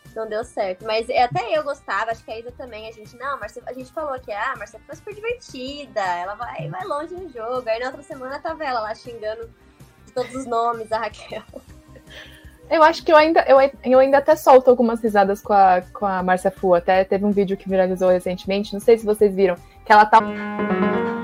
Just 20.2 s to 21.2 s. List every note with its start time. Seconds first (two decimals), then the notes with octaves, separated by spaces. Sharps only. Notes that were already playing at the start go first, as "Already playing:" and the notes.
Already playing: G#3
20.59 G#3
20.70 F#3
20.82 G#3
20.93 A#3